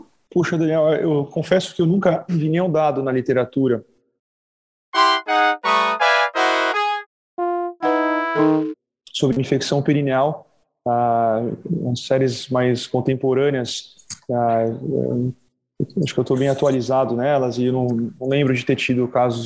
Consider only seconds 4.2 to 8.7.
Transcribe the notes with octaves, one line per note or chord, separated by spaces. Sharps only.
E4 G4 F#5 C6
D#4 G#4 F#5
G3 A3 B4 A#5 C#6 D#6
B4 D5 E5 F5 G#5
E4 F#4 A#4 C5 D#5 F#5
G#4
F4
D#4 E4 B4 F#5
D#3 D#4 A4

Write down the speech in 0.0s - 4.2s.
Puxa, Daniel, eu confesso que eu nunca vi nenhum dado na literatura